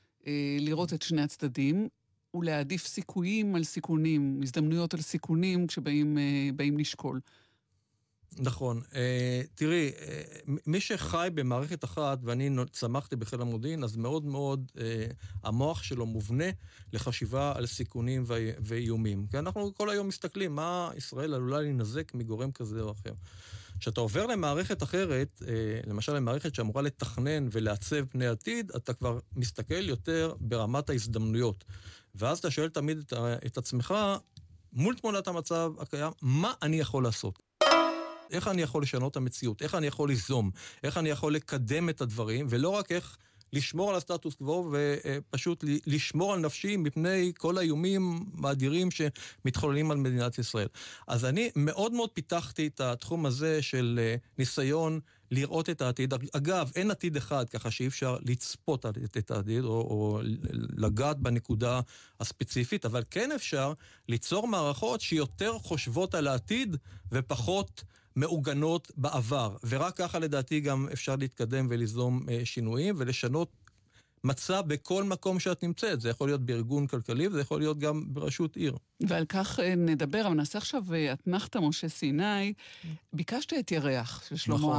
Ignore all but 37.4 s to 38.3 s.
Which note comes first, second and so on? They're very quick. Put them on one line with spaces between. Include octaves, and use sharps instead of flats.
D#5 C#4 E4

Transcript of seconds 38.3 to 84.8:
איך אני יכול לשנות את המציאות? איך אני יכול ליזום? איך אני יכול לקדם את הדברים? ולא רק איך לשמור על הסטטוס קוו ופשוט לשמור על נפשי מפני כל האיומים האדירים שמתחוללים על מדינת ישראל. אז אני מאוד מאוד פיתחתי את התחום הזה של אה, ניסיון לראות את העתיד. אגב, אין עתיד אחד, ככה שאי אפשר לצפות את העתיד או, או לגעת בנקודה הספציפית, אבל כן אפשר ליצור מערכות שיותר חושבות על העתיד ופחות... מעוגנות בעבר, ורק ככה לדעתי גם אפשר להתקדם וליזום אה, שינויים ולשנות מצב בכל מקום שאת נמצאת. זה יכול להיות בארגון כלכלי וזה יכול להיות גם בראשות עיר. ועל כך אה, נדבר, אבל נעשה עכשיו אה, אתנחתא משה סיני. ביקשת את ירח של שלמה נכון.